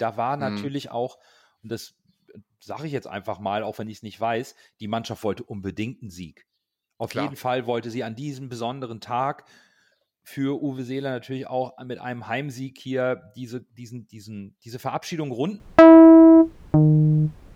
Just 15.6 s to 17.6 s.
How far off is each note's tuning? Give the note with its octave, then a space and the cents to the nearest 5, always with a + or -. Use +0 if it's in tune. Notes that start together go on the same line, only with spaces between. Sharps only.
E4 -20
D#3 -25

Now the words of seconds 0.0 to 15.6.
Da war Mhm. natürlich auch, und das sage ich jetzt einfach mal, auch wenn ich es nicht weiß, die Mannschaft wollte unbedingt einen Sieg. Auf Klar. jeden Fall wollte sie an diesem besonderen Tag für Uwe Seeler natürlich auch mit einem Heimsieg hier diese, diesen, diesen, diese Verabschiedung rund